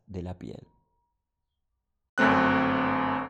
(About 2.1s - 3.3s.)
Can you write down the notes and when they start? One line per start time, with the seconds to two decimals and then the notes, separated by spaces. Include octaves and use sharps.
2.18 G1 F#2 A3 C4 F#6